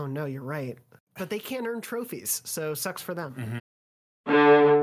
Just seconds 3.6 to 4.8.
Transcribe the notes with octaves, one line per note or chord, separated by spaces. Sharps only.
D3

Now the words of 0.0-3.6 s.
Oh no, you're right. But they can't earn trophies, so sucks for them. Mm-hmm.